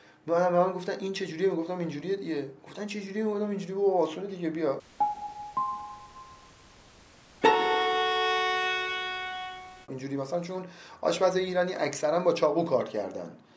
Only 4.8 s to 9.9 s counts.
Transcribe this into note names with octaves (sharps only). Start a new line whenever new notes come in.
G#5
C6
F#4 A4 A5 A#5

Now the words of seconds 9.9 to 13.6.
اینجوری مثلا چون آشپز ایرانی اکثرا با چاقو کار کردن.